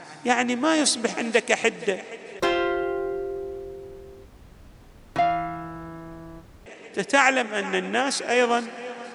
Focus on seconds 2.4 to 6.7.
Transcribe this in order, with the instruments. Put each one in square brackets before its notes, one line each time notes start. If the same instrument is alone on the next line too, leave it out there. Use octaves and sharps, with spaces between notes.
[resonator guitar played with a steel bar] F4 G4 C5
E3 F5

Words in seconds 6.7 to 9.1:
تعلم أن الناس أيضا